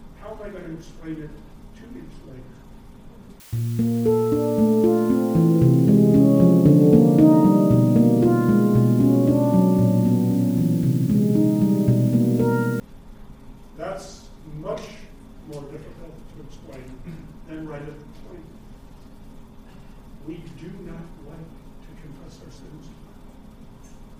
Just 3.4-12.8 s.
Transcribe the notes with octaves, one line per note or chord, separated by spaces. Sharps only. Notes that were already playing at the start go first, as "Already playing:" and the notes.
A#2
A#3
A4
D4
A3
F4
C4
E3
C3
G#3
C#4
F3
D3
A#3
D#4
G3
B2
A#3
F4
G#3
B2
C#4
D4
F#3
A#2
B3
C#4
E3
C3
G#3
D#4
G3
B2
A#3
A#4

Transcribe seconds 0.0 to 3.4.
How am I going to explain it two weeks later?